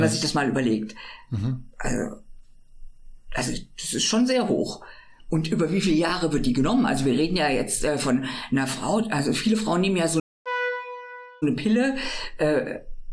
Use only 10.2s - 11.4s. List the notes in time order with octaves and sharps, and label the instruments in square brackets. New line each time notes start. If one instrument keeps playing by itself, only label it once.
[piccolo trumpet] B4